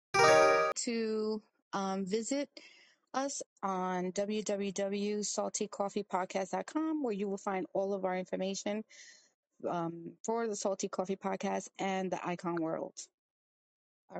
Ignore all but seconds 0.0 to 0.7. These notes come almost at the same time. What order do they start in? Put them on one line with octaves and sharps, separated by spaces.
G4 A#4 D#4 C#5